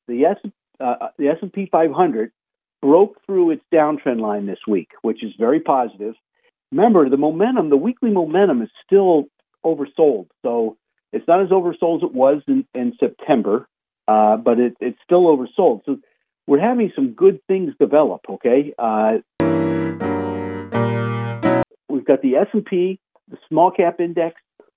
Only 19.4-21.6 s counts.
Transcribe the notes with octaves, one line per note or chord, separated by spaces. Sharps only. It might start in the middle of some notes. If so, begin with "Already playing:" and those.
Already playing: G2 E3 A#3 C#4 E4
G2 F#3 A#3
A#2 G3 A#3
B2 F#3 C#4 E4